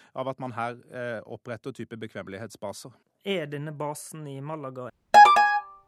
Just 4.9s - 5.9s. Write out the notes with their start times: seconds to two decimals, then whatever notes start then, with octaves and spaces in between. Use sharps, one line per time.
5.14 G#5
5.25 D6
5.36 G#5